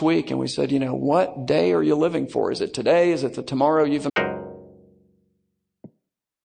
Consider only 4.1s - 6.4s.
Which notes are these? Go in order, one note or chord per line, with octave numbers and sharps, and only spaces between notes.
C#2 F#2 D#4 A#4 C5 F#5